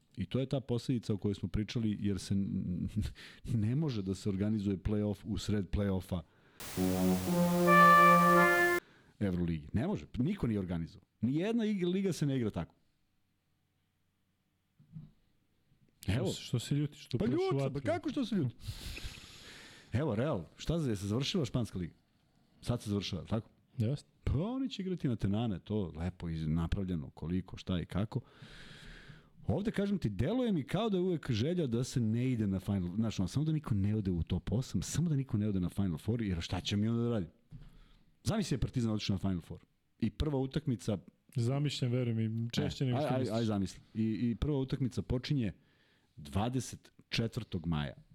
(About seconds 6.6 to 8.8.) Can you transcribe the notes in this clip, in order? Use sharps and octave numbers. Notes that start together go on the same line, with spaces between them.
F#2
F3
D5
F4